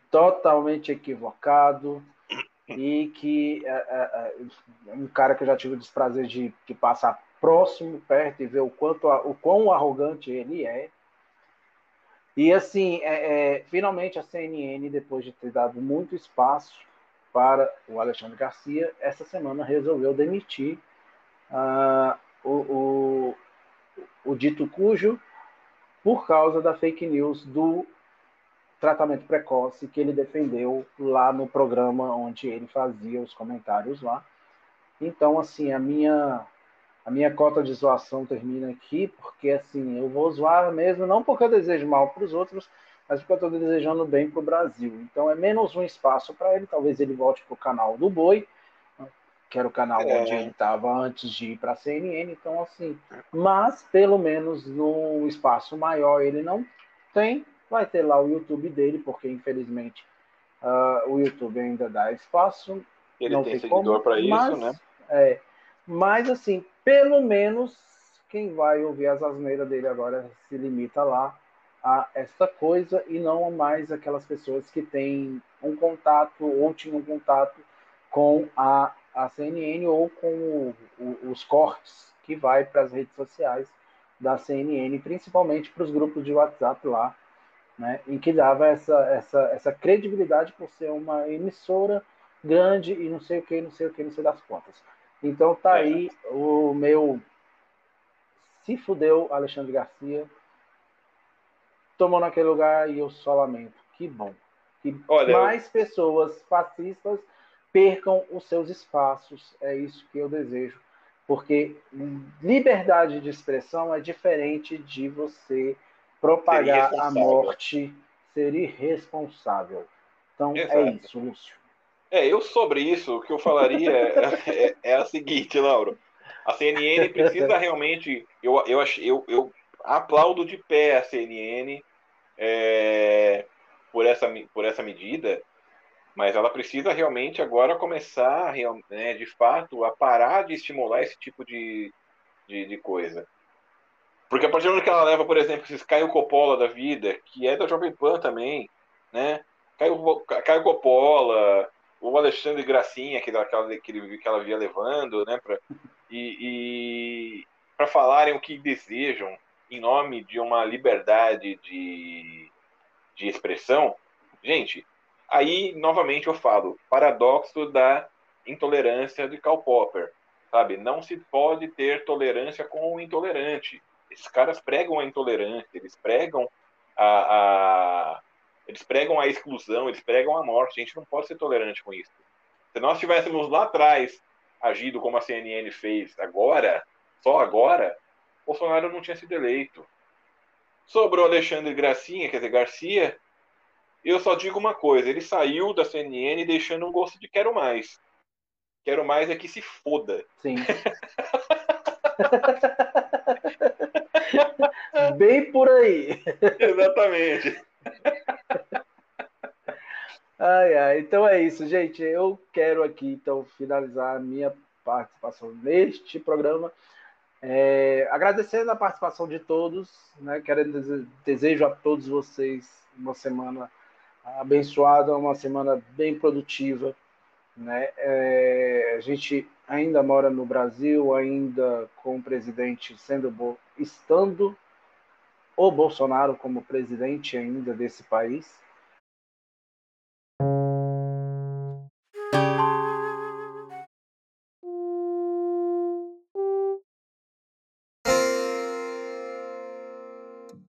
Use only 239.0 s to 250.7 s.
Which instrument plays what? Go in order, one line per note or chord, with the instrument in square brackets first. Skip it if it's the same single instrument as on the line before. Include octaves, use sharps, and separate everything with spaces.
[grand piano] C#3
[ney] G#4
[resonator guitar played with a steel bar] C#3 G4 [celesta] D5
[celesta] A5 C6
[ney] F#5
[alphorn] F4
G4
[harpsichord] A#3 C4 F4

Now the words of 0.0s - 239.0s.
Totalmente equivocado e que é, é, é, um cara que eu já tive o desprazer de, de passar próximo, perto e ver o quanto o quão arrogante ele é. E assim, é, é, finalmente a CNN, depois de ter dado muito espaço para o Alexandre Garcia, essa semana resolveu demitir uh, o, o, o dito cujo por causa da fake news do tratamento precoce que ele defendeu lá no programa onde ele fazia os comentários lá. Então, assim, a minha a minha cota de zoação termina aqui, porque assim, eu vou zoar mesmo, não porque eu desejo mal para os outros, mas porque eu estou desejando bem para o Brasil. Então é menos um espaço para ele, talvez ele volte para o canal do Boi, que era o canal é. onde ele estava antes de ir para a CNN, então assim, mas pelo menos no espaço maior ele não tem, vai ter lá o YouTube dele, porque infelizmente uh, o YouTube ainda dá espaço. Ele não tem, tem seguidor para isso, né? É, mas assim, pelo menos quem vai ouvir as asneiras dele agora se limita lá a essa coisa e não mais aquelas pessoas que têm um contato ou tinham um contato com a a CNN ou com o, o, os cortes que vai para as redes sociais da CNN, principalmente para os grupos de WhatsApp lá, né, em que dava essa, essa, essa credibilidade por ser uma emissora grande e não sei o que, não sei o que, não sei das contas. Então tá é. aí o meu se fudeu Alexandre Garcia tomou naquele lugar e eu só lamento. Que bom. Que Olha, mais eu... pessoas fascistas percam os seus espaços. É isso que eu desejo. Porque liberdade de expressão é diferente de você propagar a morte, ser irresponsável. Então é Exato. é isso, Lúcio. É, eu sobre isso, o que eu falaria é, é, é a seguinte, Lauro. A CNN precisa realmente. Eu, eu, eu, eu aplaudo de pé a CNN é, por, essa, por essa medida, mas ela precisa realmente agora começar, né, de fato, a parar de estimular esse tipo de, de, de coisa. Porque a partir do momento que ela leva, por exemplo, esses Caio Coppola da vida, que é da Jovem Pan também, né? Caio, Caio Coppola, o Alexandre Gracinha, que, que, ele, que ela via levando, né? Pra, e, e para falarem o que desejam em nome de uma liberdade de, de expressão, gente, Aí, novamente, eu falo, paradoxo da intolerância de Karl Popper, sabe? Não se pode ter tolerância com o intolerante. Esses caras pregam a intolerância, eles pregam a, a, eles pregam a exclusão, eles pregam a morte. A gente não pode ser tolerante com isso. Se nós tivéssemos lá atrás agido como a CNN fez agora, só agora, Bolsonaro não tinha sido eleito. Sobrou Alexandre Gracinha, quer dizer, Garcia, eu só digo uma coisa: ele saiu da CNN deixando um gosto de quero mais. Quero mais é que se foda. Sim. Bem por aí. Exatamente. Ai, ai, então é isso, gente. Eu quero aqui então finalizar a minha participação neste programa, é, agradecendo a participação de todos, né? Quero desejo a todos vocês uma semana abençoada, uma semana bem produtiva. Né? É, a gente ainda mora no Brasil, ainda com o presidente sendo estando o Bolsonaro como presidente ainda desse país.